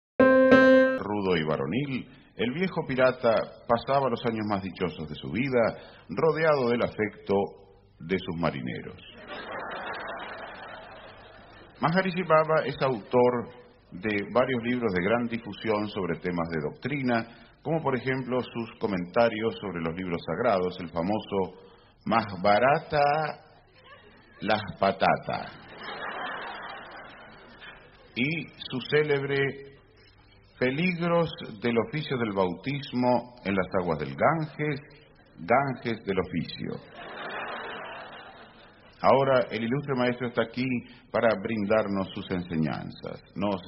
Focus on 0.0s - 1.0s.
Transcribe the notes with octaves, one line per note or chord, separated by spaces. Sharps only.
C4
C4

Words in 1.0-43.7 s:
rudo y varonil, el viejo pirata pasaba los años más dichosos de su vida rodeado del afecto de sus marineros. Maharishi Baba es autor de varios libros de gran difusión sobre temas de doctrina, como por ejemplo sus comentarios sobre los libros sagrados, el famoso Más barata las patatas y su célebre Peligros del oficio del bautismo en las aguas del Ganges, Ganges del oficio. Ahora el ilustre maestro está aquí para brindarnos sus enseñanzas. Nos